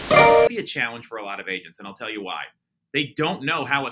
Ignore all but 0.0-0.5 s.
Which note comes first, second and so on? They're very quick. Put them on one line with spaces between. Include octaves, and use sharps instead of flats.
D#5 F5 D5 A#4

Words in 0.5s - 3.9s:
be a challenge for a lot of agents, and I'll tell you why. They don't know how a